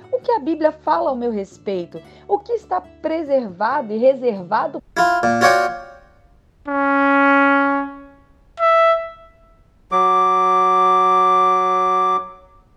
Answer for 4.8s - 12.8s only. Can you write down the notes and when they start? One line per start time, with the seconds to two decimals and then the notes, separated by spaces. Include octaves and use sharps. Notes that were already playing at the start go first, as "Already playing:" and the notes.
4.97 E4 F4
5.23 A#2
5.41 F4 F#4 C#5 D5 F#5 G5
6.68 C#4
8.60 E5
9.92 F#3 D6